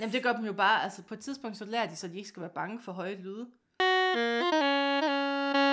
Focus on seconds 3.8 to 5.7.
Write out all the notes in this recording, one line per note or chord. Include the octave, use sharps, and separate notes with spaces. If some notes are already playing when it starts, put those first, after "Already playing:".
Already playing: F#4
A#3
F4
D#4
C#4
D#4
C#4
C#4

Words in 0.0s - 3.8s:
Jamen det gør dem jo bare, altså på et tidspunkt så lærer de, så de ikke skal være bange for høje lyde.